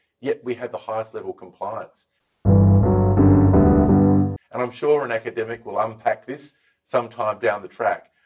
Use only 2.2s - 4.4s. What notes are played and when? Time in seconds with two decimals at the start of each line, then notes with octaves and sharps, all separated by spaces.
2.45 G1 G2 E3
2.80 G1 G2 F#3
3.17 G1 F#2 D3 G3
3.53 E1 D2 D3 G3 B3
3.89 G2 D3 G3 B3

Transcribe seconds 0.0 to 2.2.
yet we had the highest level compliance.